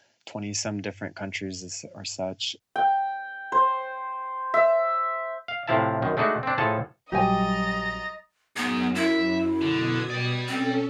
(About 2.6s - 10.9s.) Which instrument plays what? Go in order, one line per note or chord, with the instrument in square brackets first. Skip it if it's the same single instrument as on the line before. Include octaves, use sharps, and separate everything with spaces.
[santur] G5
C5
E5
[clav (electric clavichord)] F5
A2 C3 F3 E4 F5 A5
F#2 D#3
G#3 A3 D4 D#4 F#4
C4 D4
A2 F3 G#4 A4 C#5 A5
[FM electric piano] A#1 F#3 G3 [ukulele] G4 G#5 [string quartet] D#5 A6 [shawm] A#5
[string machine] F#2 [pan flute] B3 [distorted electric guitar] D#4 G#4
[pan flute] E4 [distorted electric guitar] E5
[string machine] B2 D#6 G#6 [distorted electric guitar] D3
[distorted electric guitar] D5 G5
[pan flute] C4 [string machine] C#4 A4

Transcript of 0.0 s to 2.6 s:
20 some different countries or such.